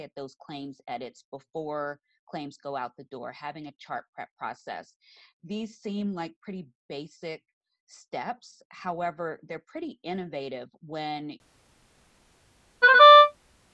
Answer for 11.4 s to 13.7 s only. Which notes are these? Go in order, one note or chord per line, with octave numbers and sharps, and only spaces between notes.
B4
C5
B4
D5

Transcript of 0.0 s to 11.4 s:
at those claims edits before claims go out the door, having a chart prep process. These seem like pretty basic steps. However, they're pretty innovative when